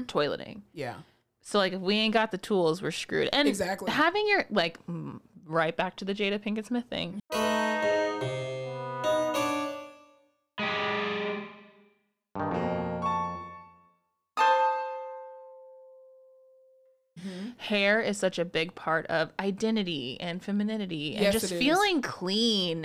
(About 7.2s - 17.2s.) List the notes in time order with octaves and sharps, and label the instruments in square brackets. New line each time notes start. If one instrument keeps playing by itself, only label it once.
[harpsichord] A3 B4 [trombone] D#4
[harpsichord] G#2
C3
[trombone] B3
[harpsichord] D#4
D4 C#5 D6
[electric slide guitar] G#3 G4
[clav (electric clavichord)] G2 D#3
[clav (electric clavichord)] F2 [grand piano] B2 A#3
[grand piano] A5 C#6
[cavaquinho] C5 A5 D#6